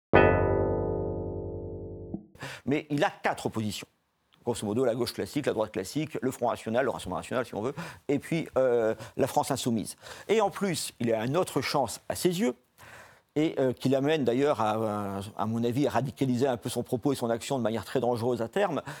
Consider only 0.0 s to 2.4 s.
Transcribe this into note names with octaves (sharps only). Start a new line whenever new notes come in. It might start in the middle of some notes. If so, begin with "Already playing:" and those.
G1 F2 B3 D#5 E5